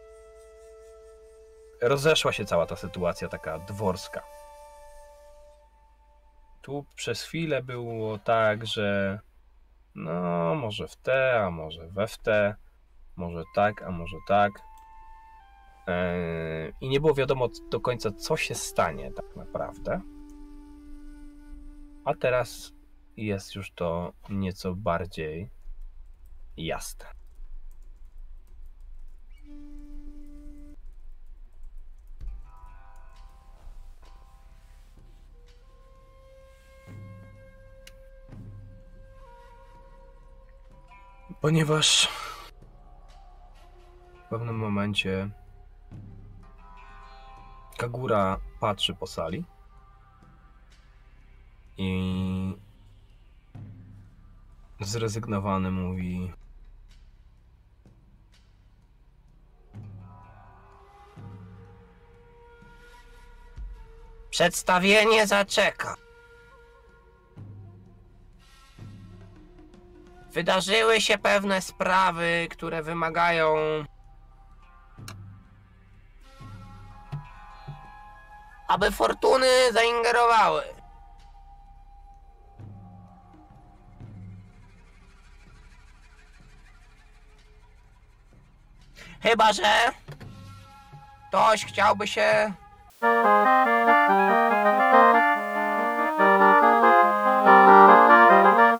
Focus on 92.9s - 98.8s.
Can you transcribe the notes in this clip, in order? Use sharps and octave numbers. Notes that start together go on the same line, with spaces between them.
A#3 A#4 D5
G#3 G#4 C5
C4 C5 D#5
A#3 D5 F5
D4 D5 F5
G3 G5
G#5
A#3 D#5 G5
G#3 F5 G#5
D#5 G5
C4
D5 F5
A#3 C5 D#5
D4 D5 F5
G#3
D4
A#3
D#4
G3 A#4 D5
D4 A#4 D5
A#3 G#4
F4 G#4 C5
G#3
C4
G3 A#4 D5
D4 G4 A#4
A#3 G#4 C5
F4 A#4 D5
G3 C5 D#5
G#4 C5
A#3
A#4 D5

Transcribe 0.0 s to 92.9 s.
rozeszła się cała ta sytuacja taka dworska. Tu przez chwilę było tak, że no może w te, a może we w te, może tak, a może tak. E, i nie było wiadomo do końca, co się stanie tak naprawdę. A teraz jest już to nieco bardziej jasne. Ponieważ w pewnym momencie Kagura patrzy po sali i zrezygnowany mówi Przedstawienie zaczeka. Wydarzyły się pewne sprawy, które wymagają aby fortuny zaingerowały. Chyba, że ktoś chciałby się